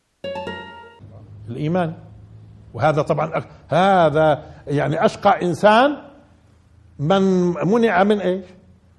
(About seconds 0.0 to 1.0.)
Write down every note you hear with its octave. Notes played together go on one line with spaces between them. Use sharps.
C#5
A5
A#4